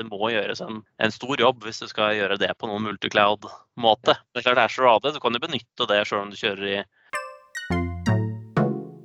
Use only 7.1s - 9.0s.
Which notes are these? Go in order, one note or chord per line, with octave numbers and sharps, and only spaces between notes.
C5 D5 E7
F#6 A#6
F2 F4 C6
A2 F#3 A3 A#5
C#3 E3 G#3 A3 F4 F#4